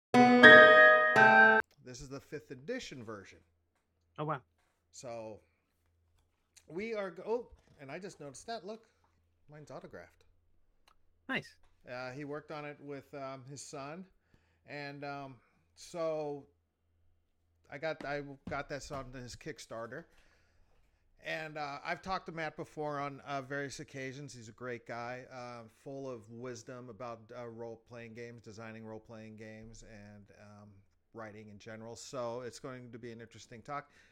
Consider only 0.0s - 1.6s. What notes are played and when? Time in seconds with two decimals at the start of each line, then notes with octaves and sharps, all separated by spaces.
0.14 B3
0.43 D#5 G6 G#6 A#6
1.16 A3 G5